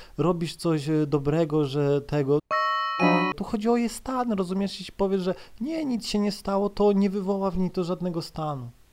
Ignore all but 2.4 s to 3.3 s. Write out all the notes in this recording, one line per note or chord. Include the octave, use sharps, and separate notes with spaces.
D#5 C#6 E6 A#6
F3 F#3 D4 D#4 G#5 B5 D#7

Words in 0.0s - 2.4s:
robisz coś e, dobrego, że tego,